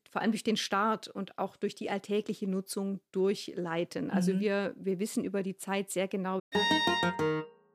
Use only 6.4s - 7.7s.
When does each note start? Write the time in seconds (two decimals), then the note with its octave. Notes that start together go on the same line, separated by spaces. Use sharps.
6.55 G#3 A#5
6.71 D#4
6.87 F4
7.03 F3
7.19 D#3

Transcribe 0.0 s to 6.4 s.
vor allem durch den Start und auch durch die alltägliche Nutzung durchleiten. Also mhm. wir, wir wissen über die Zeit sehr genau,